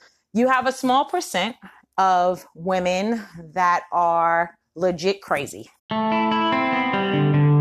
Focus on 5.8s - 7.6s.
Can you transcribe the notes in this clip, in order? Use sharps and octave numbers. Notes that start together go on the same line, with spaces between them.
A3
E4
E4
C4
B3
G3
D3
D3